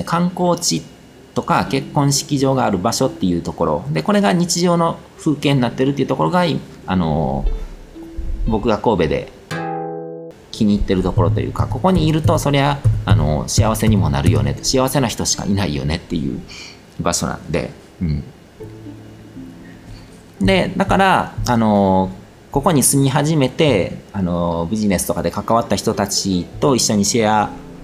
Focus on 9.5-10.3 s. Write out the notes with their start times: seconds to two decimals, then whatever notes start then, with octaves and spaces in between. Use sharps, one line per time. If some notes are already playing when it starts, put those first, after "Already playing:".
9.51 E3 C4 G4 G#4